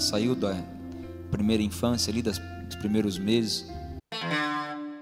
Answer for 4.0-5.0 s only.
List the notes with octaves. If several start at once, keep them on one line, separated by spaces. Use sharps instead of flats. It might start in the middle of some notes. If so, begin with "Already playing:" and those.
A3
E2
D3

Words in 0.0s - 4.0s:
saiu da primeira infância ali, dos primeiros meses,